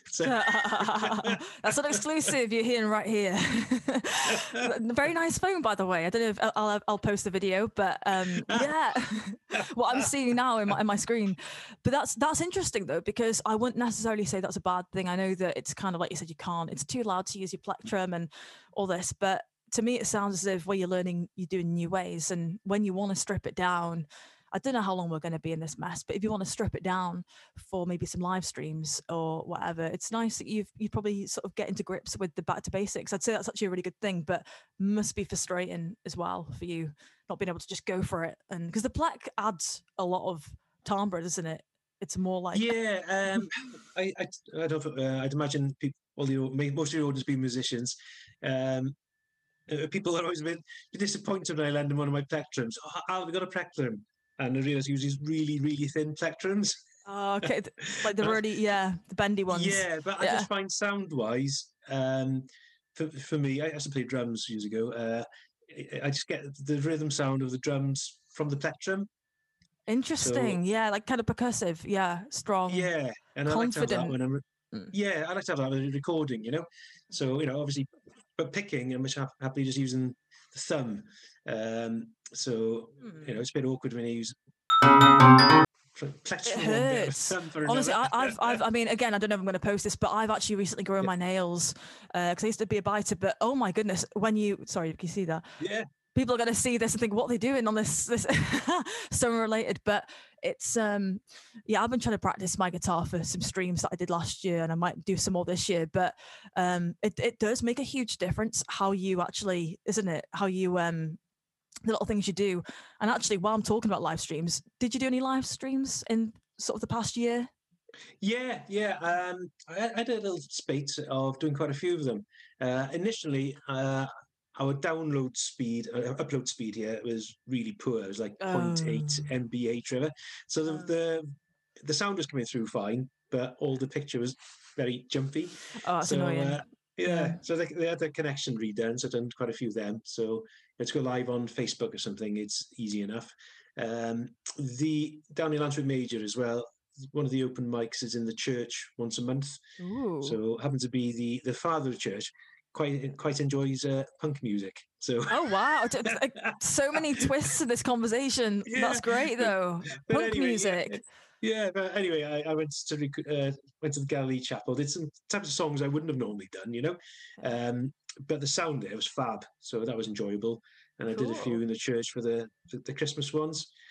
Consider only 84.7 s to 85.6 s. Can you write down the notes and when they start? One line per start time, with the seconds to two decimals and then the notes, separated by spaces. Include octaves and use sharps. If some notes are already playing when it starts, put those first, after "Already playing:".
Already playing: E6
84.82 C#3
85.01 C#3 E6
85.20 C3
85.39 C#3 A6
85.50 D#3